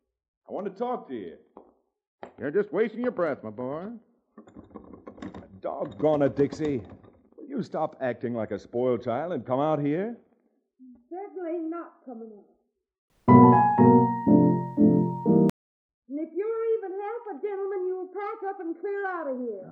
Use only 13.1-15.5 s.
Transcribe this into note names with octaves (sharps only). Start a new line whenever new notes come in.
B2 F#3 A#3 B5
A5
G#5
B2 F#3 A#3 A#5
C3 F3 A3 D4
C3 F3 A3 D4
E3 G3 A#3 D#4